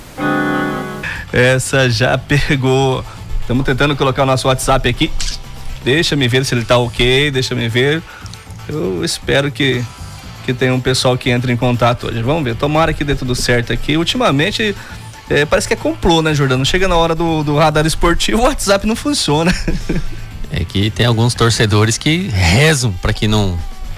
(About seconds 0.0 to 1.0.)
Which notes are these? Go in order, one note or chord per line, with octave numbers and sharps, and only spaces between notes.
D3 F#3 G#3 C4 D4 B4 D#6